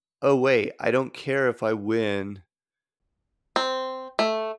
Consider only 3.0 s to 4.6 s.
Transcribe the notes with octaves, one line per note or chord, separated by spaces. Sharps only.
C4
A3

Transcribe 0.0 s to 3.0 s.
oh wait, I don't care if I win.